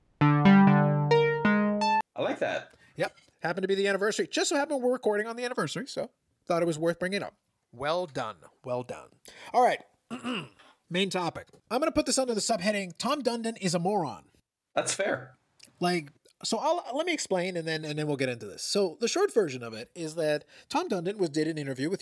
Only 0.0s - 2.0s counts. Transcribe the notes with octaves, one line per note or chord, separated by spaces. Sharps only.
D3
G3
D3
A#4
G#3
A5